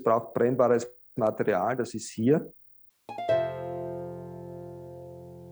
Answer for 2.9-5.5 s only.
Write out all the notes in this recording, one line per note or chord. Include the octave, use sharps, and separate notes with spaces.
G#5
F5
F2 C3 F3 C5 E5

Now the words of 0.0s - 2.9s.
braucht brennbares Material, das ist hier.